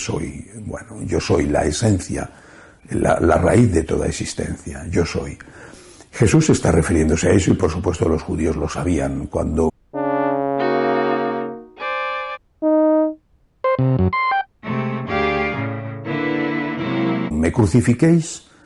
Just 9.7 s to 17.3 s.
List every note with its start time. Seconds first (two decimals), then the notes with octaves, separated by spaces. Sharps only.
9.95 C#3 D4
10.58 A#3 D#4 F#4 A#4
11.78 C5 D5 G#5
12.63 D#4
13.64 C5
13.79 C3
13.99 F#2
14.13 C6
14.31 G5
14.64 C3 G#3 A3
15.09 D2 G4 G#4 D5 F5
15.54 A2 C#3
16.05 D3 A#3 E4 B4
16.79 C3 F#3 G#3 A#3 E4